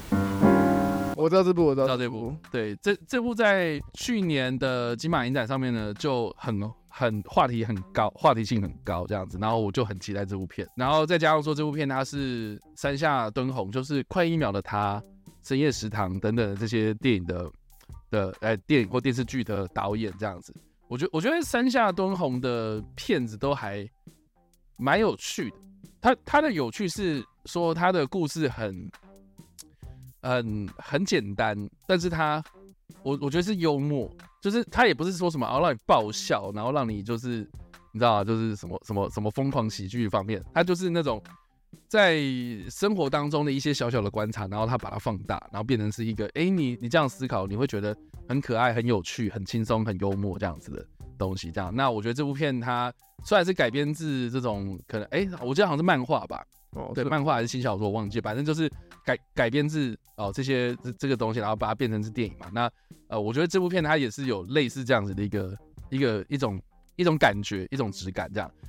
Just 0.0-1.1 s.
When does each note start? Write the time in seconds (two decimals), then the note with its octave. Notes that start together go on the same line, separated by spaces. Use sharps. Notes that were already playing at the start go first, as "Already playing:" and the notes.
0.12 G2
0.41 D#3 G3 C#4 F4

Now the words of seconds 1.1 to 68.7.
我知道这部，我知道，知道这部。对，这这部在去年的金马影展上面呢，就很很话题很高，话题性很高这样子。然后我就很期待这部片。然后再加上说这部片它是山下敦弘，就是快一秒的他、深夜食堂等等这些电影的的呃电影或电视剧的导演这样子。我觉我觉得山下敦弘的片子都还蛮有趣的。他他的有趣是说他的故事很很很简单，但是他我我觉得是幽默，就是他也不是说什么哦让你爆笑，然后让你就是你知道啊？就是什么什么什么疯狂喜剧方面，他就是那种在生活当中的一些小小的观察，然后他把它放大，然后变成是一个，哎，你你这样思考，你会觉得很可爱、很有趣、很轻松、很幽默这样子的东西。这样，那我觉得这部片它虽然是改编自这种可能，哎，我记得好像是漫画吧？哦，对，漫画还是新小说，我忘记，反正就是改改编自哦这些这这个东西，然后把它变成是电影嘛。那呃，我觉得这部片它也是有类似这样子的一个一个一种。一种感觉，一种质感，这样。